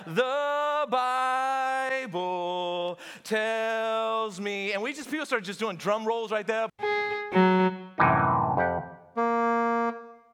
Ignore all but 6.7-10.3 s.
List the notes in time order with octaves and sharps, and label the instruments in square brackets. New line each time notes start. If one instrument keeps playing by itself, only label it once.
[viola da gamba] G#4
F#3
[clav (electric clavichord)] F#2 A2 C3 E3 G3 D#4
F2 G4 F#5
[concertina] A#3